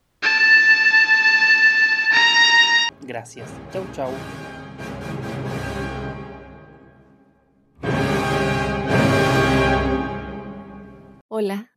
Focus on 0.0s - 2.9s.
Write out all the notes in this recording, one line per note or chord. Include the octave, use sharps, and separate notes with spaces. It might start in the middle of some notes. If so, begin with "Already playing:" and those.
A5
A#5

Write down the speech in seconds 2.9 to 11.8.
Gracias. Chau chau. Hola,